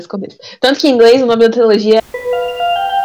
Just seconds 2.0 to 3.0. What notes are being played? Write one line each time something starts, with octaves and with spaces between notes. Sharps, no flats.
B4
F5
F7
F5
G5
G5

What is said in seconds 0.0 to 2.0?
esse começo. Tanto que em inglês o nome da trilogia